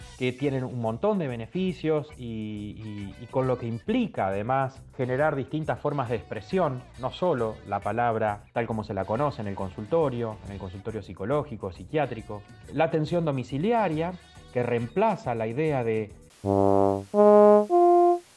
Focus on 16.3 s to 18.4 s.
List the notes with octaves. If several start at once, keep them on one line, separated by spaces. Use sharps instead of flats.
G2
G#3
F4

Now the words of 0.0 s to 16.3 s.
que tienen un montón de beneficios y, con lo que implica además generar distintas formas de expresión, no solo la palabra tal como se la conoce en el consultorio, en el consultorio psicológico, psiquiátrico, la atención domiciliaria, que reemplaza la idea de,